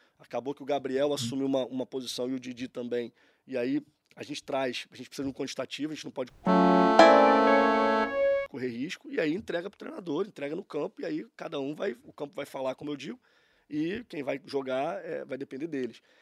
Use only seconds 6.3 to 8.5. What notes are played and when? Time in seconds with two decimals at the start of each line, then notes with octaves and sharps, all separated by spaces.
6.47 F#3 A3 C#4 F4
6.99 A#3 C4 C#4 E4 D5 G#5
7.47 C#5